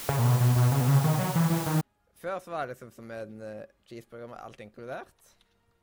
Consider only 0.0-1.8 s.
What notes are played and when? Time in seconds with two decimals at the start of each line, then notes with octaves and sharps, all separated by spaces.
0.09 C#3
0.18 A#2
0.24 B2
0.40 B2
0.56 B2
0.72 C#3
0.81 B2
0.88 C#3
1.04 D#3
1.19 F#3
1.35 E3
1.50 E3
1.66 D#3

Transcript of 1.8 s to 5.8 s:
Før så var det liksom som en uh, cheeseburger med alt inkludert.